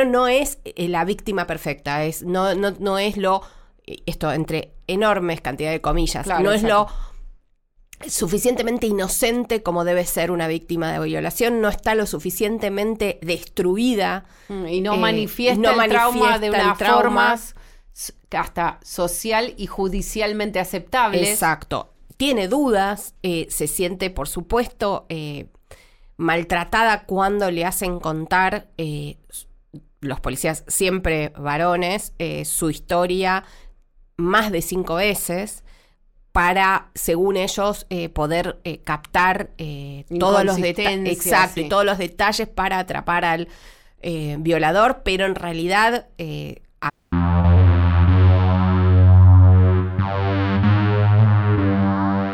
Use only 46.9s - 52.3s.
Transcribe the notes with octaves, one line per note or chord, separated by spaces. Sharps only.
F2
F2
F#2
F2
F#2
G2
G#2
A2
G#2
G2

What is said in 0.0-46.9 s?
no es la víctima perfecta, es, no, no, no es lo, esto entre enormes cantidades de comillas, no es lo suficientemente inocente como debe ser una víctima de violación, no está lo suficientemente destruida mm, y no, manifiesta, el trauma de una forma hasta social y judicialmente aceptable. Exacto. Tiene dudas, eh, se siente, por supuesto, eh, maltratada cuando le hacen contar eh, los policías siempre varones su historia más de cinco veces para, según ellos, eh, poder eh, captar eh, todos los detalles. Exacto, y todos los detalles para atrapar al violador, pero en realidad, a